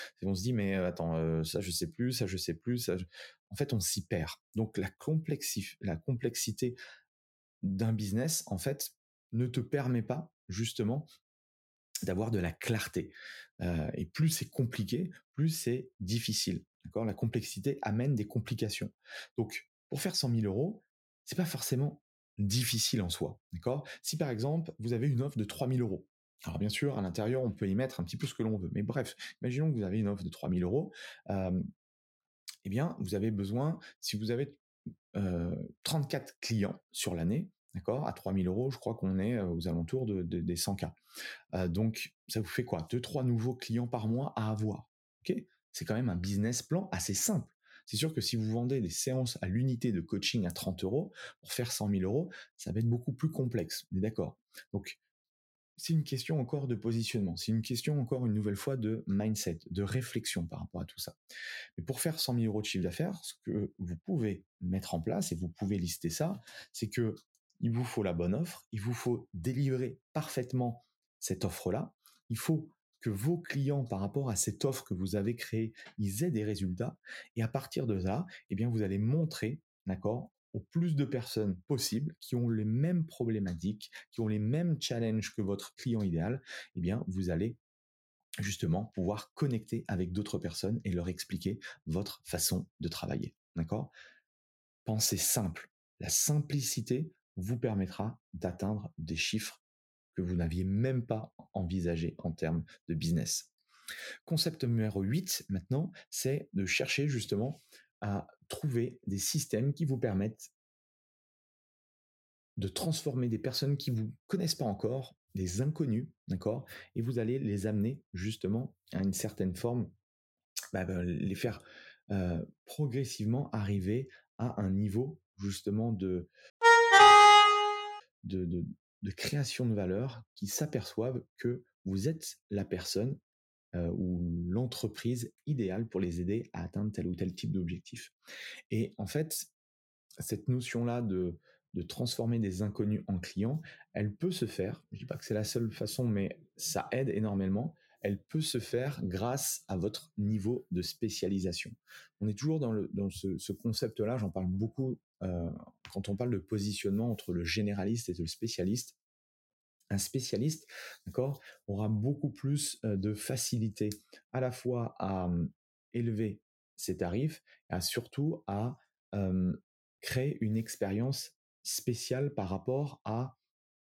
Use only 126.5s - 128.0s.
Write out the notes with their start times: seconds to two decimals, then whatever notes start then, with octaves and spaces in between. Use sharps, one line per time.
126.64 A#4
126.92 G4
126.99 G#4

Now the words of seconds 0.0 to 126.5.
on se dit mais attends ça je sais plus, ça je sais plus, ça en fait on s'y perd. Donc la la complexité d'un business en fait ne te permet pas justement d'avoir de la clarté. Euh, et plus c'est compliqué, plus c'est difficile. La complexité amène des complications. Donc, pour faire 100 000 euros, c'est pas forcément difficile en soi. D'accord? Si par exemple, vous avez une offre de 3 000 euros, alors bien sûr, à l'intérieur, on peut y mettre un petit peu ce que l'on veut. Mais bref, imaginons que vous avez une offre de 3 000 euros. Euh, eh bien, vous avez besoin, si vous avez euh, 34 clients sur l'année, D'accord? À 3000 euros, je crois qu'on est euh, aux alentours de, des 100 k. Euh, donc, ça vous fait quoi? Deux, trois nouveaux clients par mois à avoir. Ok? C'est quand même un business plan assez simple. C'est sûr que si vous vendez des séances à l'unité de coaching à 30 euros, pour faire 100 000 euros, ça va être beaucoup plus complexe. On est d'accord? Donc, c'est une question encore de positionnement. C'est une question encore une nouvelle fois de mindset, de réflexion par rapport à tout ça. Mais pour faire 100 000 euros de chiffre d'affaires, ce que vous pouvez mettre en place, et vous pouvez lister ça, c'est que il vous faut la bonne offre, il vous faut délivrer parfaitement cette offre-là, il faut que vos clients, par rapport à cette offre que vous avez créée, ils aient des résultats, et à partir de là, eh bien, vous allez montrer, d'accord, au plus de personnes possibles qui ont les mêmes problématiques, qui ont les mêmes challenges que votre client idéal, eh bien, vous allez justement pouvoir connecter avec d'autres personnes et leur expliquer votre façon de travailler. D'accord? Pensez simple. La simplicité vous permettra d'atteindre des chiffres que vous n'aviez même pas envisagés en termes de business. Concept numéro 8 maintenant, c'est de chercher justement à trouver des systèmes qui vous permettent de transformer des personnes qui vous connaissent pas encore, des inconnus, d'accord, et vous allez les amener justement à une certaine forme, bah, bah, les faire euh, progressivement arriver à un niveau justement de,